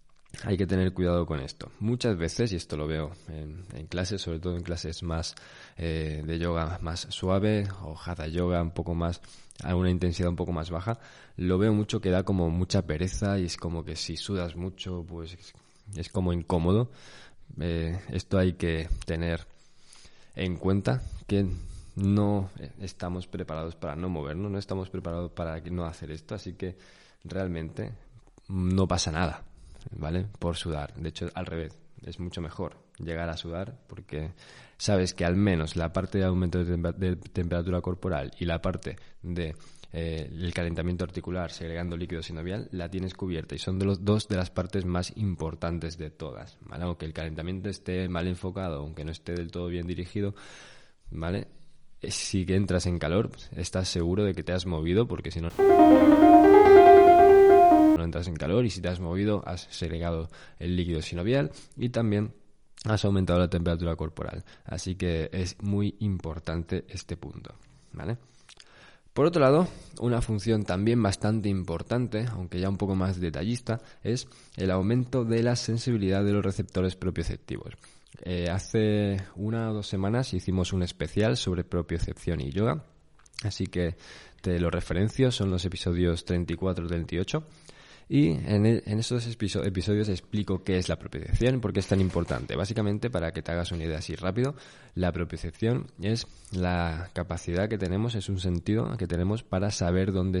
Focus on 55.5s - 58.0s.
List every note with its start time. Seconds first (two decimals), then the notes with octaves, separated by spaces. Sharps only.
55.59 G4
55.69 F4
55.79 D#4
55.91 C4 D#4
56.01 D4
56.12 D#4
56.22 F4
56.33 D#4
56.44 G4
56.54 G#4
56.65 G4
56.76 F4
56.86 G4
56.97 F4
57.07 F4
57.19 G4
57.29 G4
57.49 F4
57.71 D#4